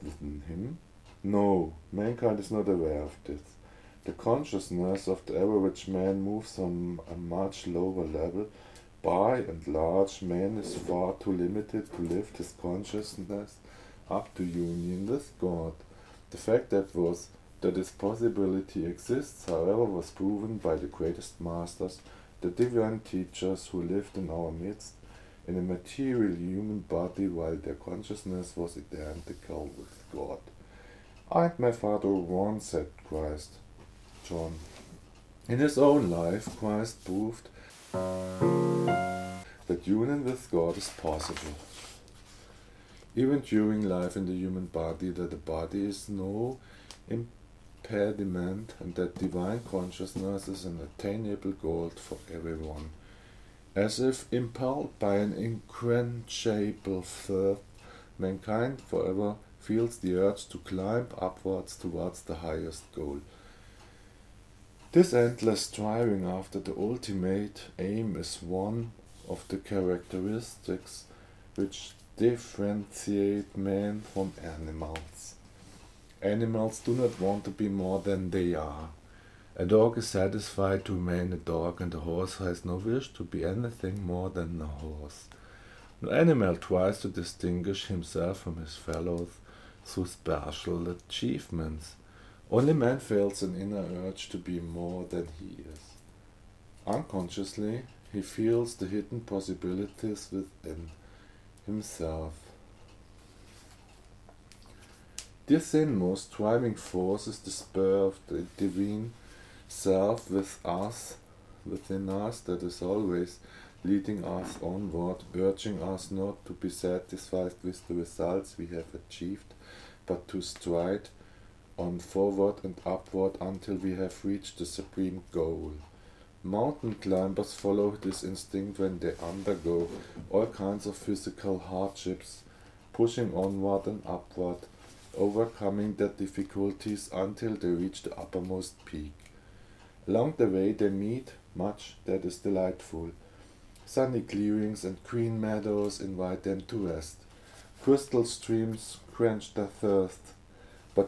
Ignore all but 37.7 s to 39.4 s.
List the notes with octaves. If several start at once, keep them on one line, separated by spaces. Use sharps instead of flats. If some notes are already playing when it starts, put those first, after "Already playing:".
F#2
C#3 F3 A#3
F#2 F5